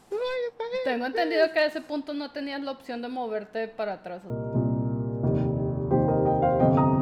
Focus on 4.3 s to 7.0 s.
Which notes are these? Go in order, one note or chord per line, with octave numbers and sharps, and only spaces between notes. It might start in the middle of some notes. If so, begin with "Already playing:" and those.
Already playing: C2 A#2 A#4 D#5
C2 A#2
F1 D#2 D#3
F1 D#2 D#3 G4 C5
A#4 D#5
D#5 G5
C5 F5
G1 F2 C3 D#5 G5
A#5 D#6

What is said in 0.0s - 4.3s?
No ver. Tengo entendido que a ese punto no tenías la opción de moverte para atrás, o